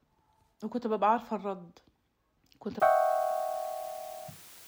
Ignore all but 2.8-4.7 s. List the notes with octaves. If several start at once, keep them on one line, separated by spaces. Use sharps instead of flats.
D#5 E5 F#5 G5 C#6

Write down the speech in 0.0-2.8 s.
وكنت ببقى عارفة الرد. كنت